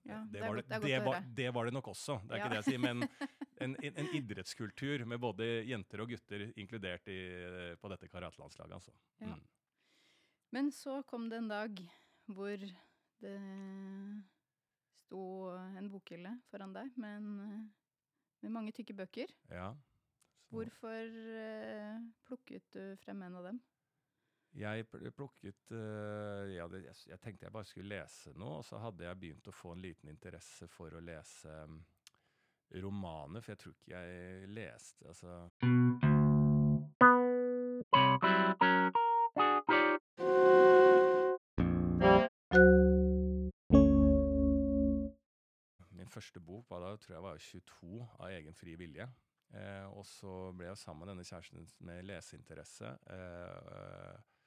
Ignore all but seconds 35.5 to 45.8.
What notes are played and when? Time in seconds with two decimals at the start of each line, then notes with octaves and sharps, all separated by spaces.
35.63 B2
36.03 D2
37.01 B3
37.93 C2 C3 A3 C#5 B5
38.22 F#3 G3 C4 E4
38.61 F#3 C#4 A#4
38.95 A#4
39.36 D4 F#4 G#4
39.69 D#4 F4 G4 B4 C#5 D5
40.23 F#4 C5
41.58 A#1 F2
42.01 C3 G3 A#3
42.51 D2 F#3 F#4 C5 F#6
43.70 G1 D2 A3 C#4 C#5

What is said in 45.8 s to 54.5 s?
Min første bok var da tror jeg var 22 av egen fri vilje. Eh, og så ble jeg sammen med denne kjæresten med leseinteresse, eh,